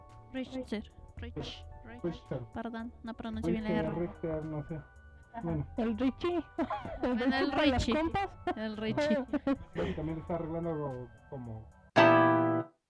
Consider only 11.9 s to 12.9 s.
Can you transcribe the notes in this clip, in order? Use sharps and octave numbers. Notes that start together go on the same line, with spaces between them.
A#2 E3 B3 E4 G4 A5